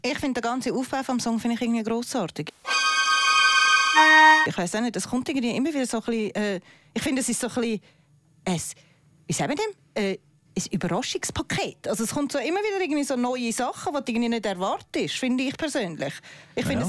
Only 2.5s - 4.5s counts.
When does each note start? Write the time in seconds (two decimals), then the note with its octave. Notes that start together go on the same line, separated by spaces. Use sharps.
2.68 C#6 D#6 G6
3.96 D#4 A#5